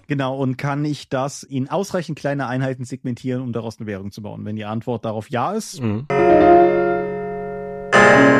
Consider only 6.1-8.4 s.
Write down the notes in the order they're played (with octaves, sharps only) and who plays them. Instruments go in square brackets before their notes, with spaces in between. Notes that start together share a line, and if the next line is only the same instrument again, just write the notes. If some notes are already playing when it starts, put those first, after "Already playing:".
Already playing: [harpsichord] C#3 F#3
[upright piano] F4
D#4
F4
[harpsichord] C2 A#2 G#3
[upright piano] C#4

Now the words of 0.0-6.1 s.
Genau, und kann ich das in ausreichend kleine Einheiten segmentieren, um daraus eine Währung zu bauen? Wenn die Antwort darauf ja ist, mhm.